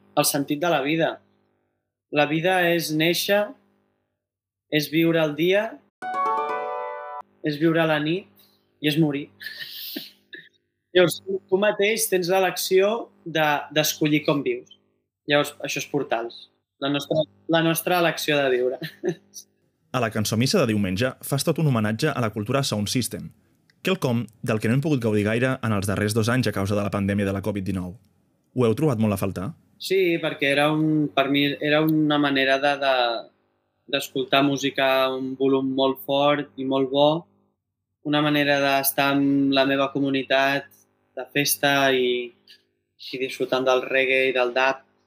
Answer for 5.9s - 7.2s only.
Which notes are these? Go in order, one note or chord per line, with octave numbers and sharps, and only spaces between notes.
F#5
C#5
A4
D5
B4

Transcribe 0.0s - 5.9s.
el sentit de la vida. La vida és néixer, és viure el dia,